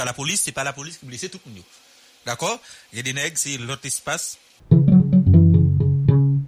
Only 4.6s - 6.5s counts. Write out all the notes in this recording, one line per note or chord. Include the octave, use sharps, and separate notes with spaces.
C#3 E3
G3
F#3
C#3
F#3
F#2
E3
C#3
C#3
C#3